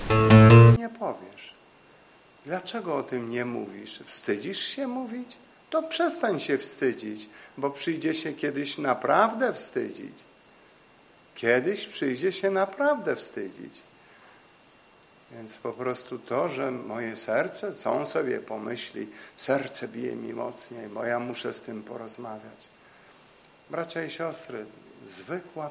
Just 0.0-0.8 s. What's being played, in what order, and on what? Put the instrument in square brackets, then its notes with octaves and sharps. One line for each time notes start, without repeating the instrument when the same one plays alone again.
[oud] A2
A2
A#2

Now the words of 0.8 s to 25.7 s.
nie powiesz. Dlaczego o tym nie mówisz? Wstydzisz się mówić? To przestań się wstydzić, bo przyjdzie się kiedyś naprawdę wstydzić. Kiedyś przyjdzie się naprawdę wstydzić. Więc po prostu to, że moje serce, co on sobie pomyśli, serce bije mi mocniej, bo ja muszę z tym porozmawiać. Bracia i siostry, zwykła,